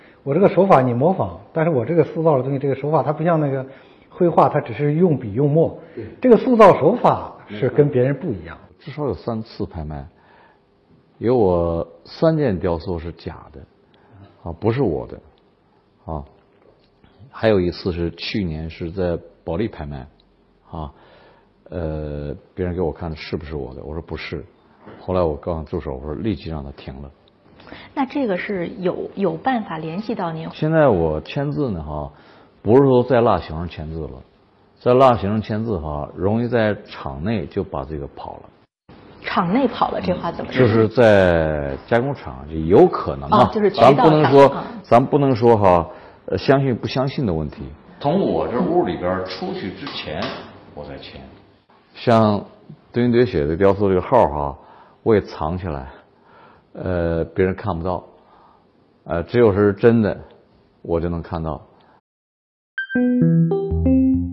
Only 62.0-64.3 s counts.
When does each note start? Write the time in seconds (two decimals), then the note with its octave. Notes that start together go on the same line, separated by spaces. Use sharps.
62.78 G6
62.95 B3
63.21 E3
63.51 G4
63.71 E2
63.86 C4
64.14 F2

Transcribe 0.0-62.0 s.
我这个手法你模仿，但是我这个塑造的东西，这个手法它不像那个绘画，它只是用笔用墨。这个塑造手法是跟别人不一样。至少有三次拍卖，有我三件雕塑是假的，啊，不是我的，啊，还有一次是去年是在保利拍卖，啊，呃，别人给我看的是不是我的？我说不是。后来我告诉助手，我说立即让他停了。那这个是有有办法联系到您？现在我签字呢，哈，不是说在蜡形上签字了，在蜡形上签字哈，容易在场内就把这个跑了。场内跑了，这话怎么说？就是在加工厂就有可能啊，就是咱不能说，咱不能说哈，呃，相信不相信的问题。从我这屋里边出去之前，我再签。像堆云堆雪的雕塑这个号哈，我也藏起来。呃，别人看不到，呃，只有是真的，我就能看到。